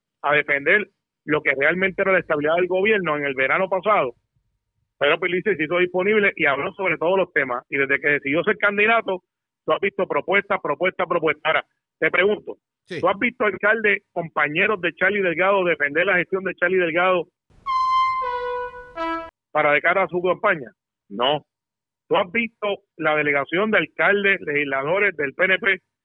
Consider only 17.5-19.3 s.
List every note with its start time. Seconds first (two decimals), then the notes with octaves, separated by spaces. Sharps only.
17.66 C6
18.22 B4
18.96 E4